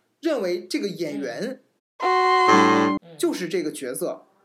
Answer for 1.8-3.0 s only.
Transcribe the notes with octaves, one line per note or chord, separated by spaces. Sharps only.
F#4 C6
A2 G3 D4